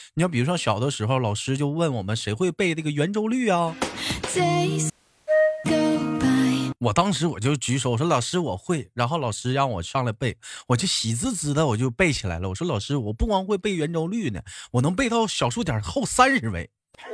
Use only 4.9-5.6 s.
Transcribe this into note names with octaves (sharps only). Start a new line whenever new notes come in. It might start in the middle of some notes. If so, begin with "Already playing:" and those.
D#5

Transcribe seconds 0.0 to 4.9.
你要比如说小的时候，老师就问我们谁会背这个圆周率啊？